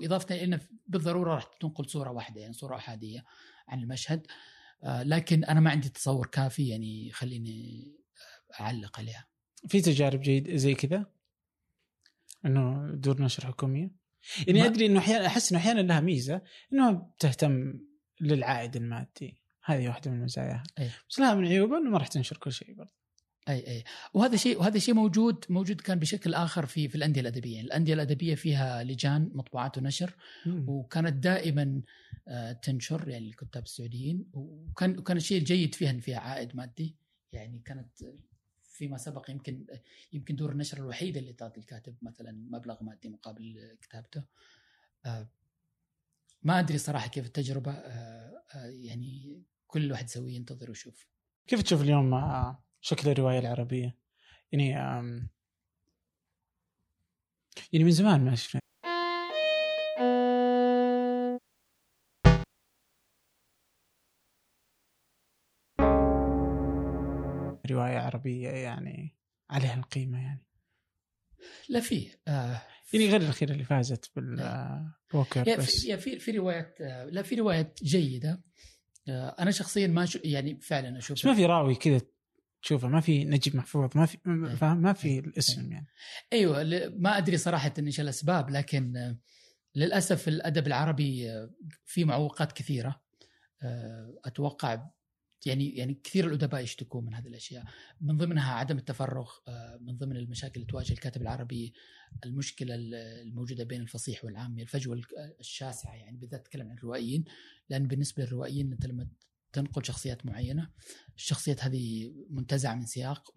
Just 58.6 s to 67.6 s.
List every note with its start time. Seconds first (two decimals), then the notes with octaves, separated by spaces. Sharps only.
58.84 F4
59.32 D#5
59.97 B3
62.25 A1 C3 E3
65.79 C2 F2 C#3 G#3 C#4 G4 A4 D#5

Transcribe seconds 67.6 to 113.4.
رواية عربية يعني عليها القيمة يعني. لا في آه يعني غير الأخيرة اللي فازت بالبوكر آه، بس. في في, في روايات آه لا في روايات جيدة. آه أنا شخصيا ما شو يعني فعلا أشوف بس ما في راوي كذا تشوفه ما في نجيب محفوظ ما في إيه. ما في إيه. الاسم يعني. أيوه ما أدري صراحة إيش الأسباب لكن للأسف الأدب العربي آه، في معوقات كثيرة. آه، أتوقع يعني يعني كثير الأدباء يشتكون من هذه الأشياء. من ضمنها عدم التفرغ آه، من ضمن المشاكل اللي تواجه الكاتب العربي المشكلة الموجودة بين الفصيح والعامي الفجوة الشاسعة يعني بالذات اتكلم عن الروائيين. لأن بالنسبة للروائيين أنت لما تنقل شخصيات معينة الشخصيات هذه منتزعة من سياق